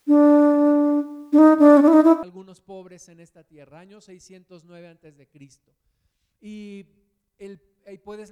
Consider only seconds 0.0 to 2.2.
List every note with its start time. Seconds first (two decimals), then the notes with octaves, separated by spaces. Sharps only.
0.08 D4
1.33 D4
1.38 D#4
1.59 D4
1.77 C#4
1.82 D4
1.88 E4
1.93 D#4
2.04 E4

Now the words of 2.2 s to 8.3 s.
algunos pobres en esta tierra, año 609 antes de Cristo. Y ahí puedes